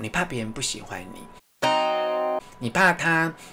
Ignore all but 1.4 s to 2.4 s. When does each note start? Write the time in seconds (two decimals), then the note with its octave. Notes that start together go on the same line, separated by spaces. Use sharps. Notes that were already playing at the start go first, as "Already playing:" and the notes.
1.62 F#3 C4 D#4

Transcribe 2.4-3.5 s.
你怕他